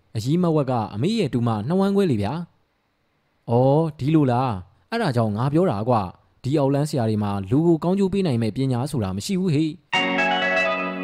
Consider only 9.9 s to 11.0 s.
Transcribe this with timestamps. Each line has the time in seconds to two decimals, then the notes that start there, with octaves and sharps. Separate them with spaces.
9.93 F#3 A#3 C#4 F#5 A#5
10.18 E5 G#5
10.31 F#5
10.42 C#5 E5
10.56 E5
10.65 B4 D#5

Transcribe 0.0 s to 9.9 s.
အကြီးမဝက်ကအမေရဲ့တူမနှဝမ်းခွဲလေဗျာ။အော်ဒီလိုလားအဲ့ဒါကြောင့်ငါပြောတာကွာဒီအောက်လန်းဆရာတွေမှာလူကိုကောင်းကျိုးပေးနိုင်မဲ့ပညာဆိုတာမရှိဘူးဟေ့